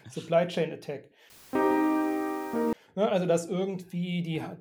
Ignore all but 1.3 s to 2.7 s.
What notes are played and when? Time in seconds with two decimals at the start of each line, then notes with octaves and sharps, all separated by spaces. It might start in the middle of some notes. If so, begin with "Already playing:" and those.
1.53 C4 D#4 G4
2.53 A#3 D#4 A#4